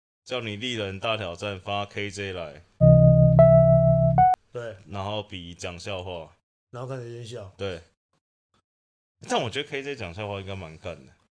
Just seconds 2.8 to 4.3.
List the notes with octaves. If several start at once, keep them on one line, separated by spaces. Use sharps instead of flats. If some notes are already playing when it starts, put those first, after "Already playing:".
Already playing: C#2 C3 E3 D#5
E5
F#5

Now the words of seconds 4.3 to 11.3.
对，然后比讲笑话，然后看谁先笑。对，但我觉得 KJ 讲笑话应该蛮干的，